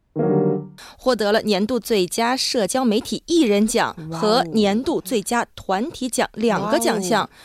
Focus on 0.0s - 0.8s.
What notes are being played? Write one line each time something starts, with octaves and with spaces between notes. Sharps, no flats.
D3 D#3 F#3 G3 A#3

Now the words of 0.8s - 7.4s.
获得了年度最佳社交媒体艺人奖和年度最佳团体奖两个奖项，